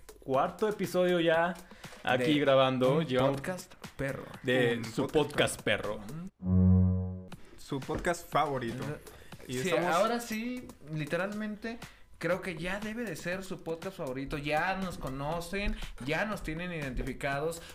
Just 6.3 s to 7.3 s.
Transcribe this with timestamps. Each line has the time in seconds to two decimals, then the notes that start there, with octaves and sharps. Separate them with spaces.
6.41 F#2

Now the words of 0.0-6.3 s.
cuarto episodio ya aquí De grabando. un Llevamos podcast perro. de Un su podcast podcast perro.